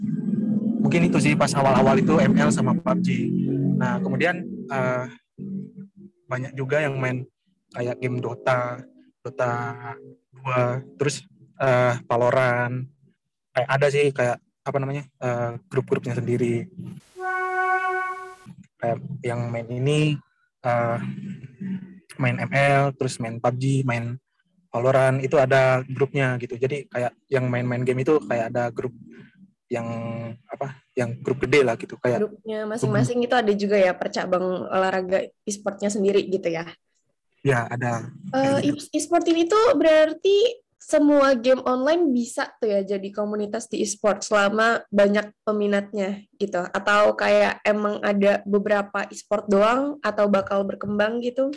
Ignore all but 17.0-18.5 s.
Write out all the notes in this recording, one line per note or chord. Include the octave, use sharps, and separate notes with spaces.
F#4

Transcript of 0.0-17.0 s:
mungkin itu sih pas awal-awal itu ML sama PUBG nah kemudian uh, banyak juga yang main kayak game Dota Dota 2 terus uh, Valorant. Kayak ada sih kayak apa namanya uh, grup-grupnya sendiri.